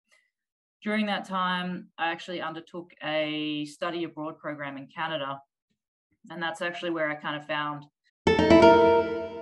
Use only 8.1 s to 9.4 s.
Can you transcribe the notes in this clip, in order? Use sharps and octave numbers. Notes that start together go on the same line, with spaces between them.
A4
D#4
E4
A#4